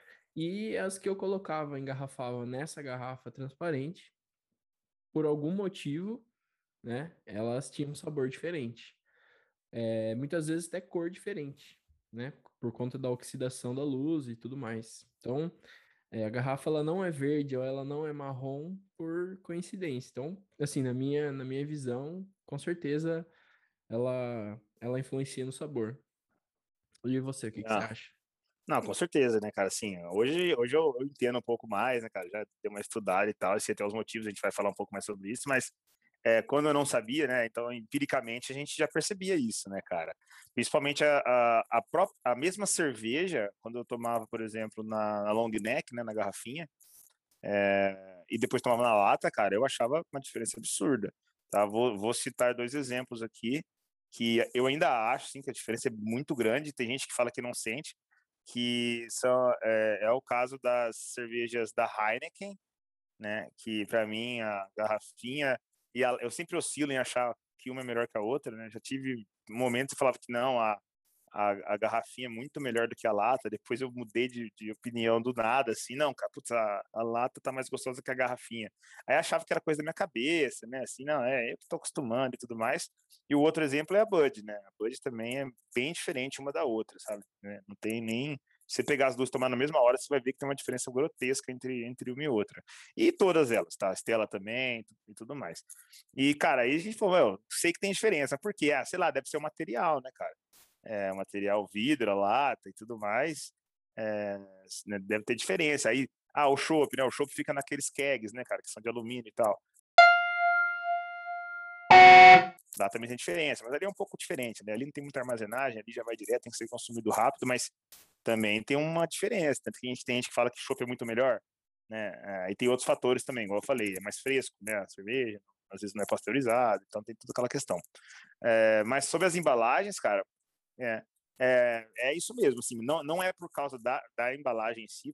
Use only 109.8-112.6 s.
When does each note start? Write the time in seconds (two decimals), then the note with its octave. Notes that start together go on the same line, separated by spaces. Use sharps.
109.98 F5
111.91 F3 F#4